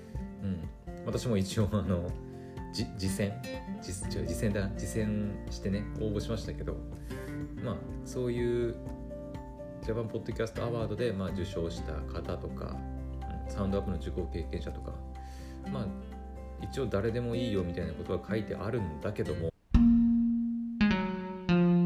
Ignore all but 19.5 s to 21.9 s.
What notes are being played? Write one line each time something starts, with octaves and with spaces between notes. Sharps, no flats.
A#3
G#3
F#3
F3